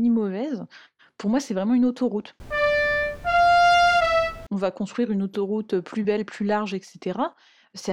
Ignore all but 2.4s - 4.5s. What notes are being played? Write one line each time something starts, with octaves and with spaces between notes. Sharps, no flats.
D5
F5
E5